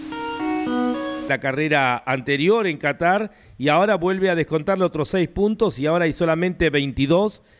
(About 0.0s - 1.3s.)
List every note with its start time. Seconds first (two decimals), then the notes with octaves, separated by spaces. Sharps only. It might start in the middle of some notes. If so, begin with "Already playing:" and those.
Already playing: C#4 D#4
0.12 A#4
0.40 D#4 F#4
0.67 B3
0.94 C#5